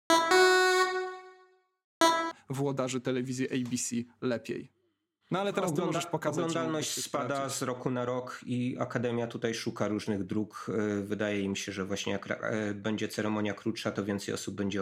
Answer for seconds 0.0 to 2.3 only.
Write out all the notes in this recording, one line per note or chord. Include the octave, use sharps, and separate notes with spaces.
E4
F#4
E4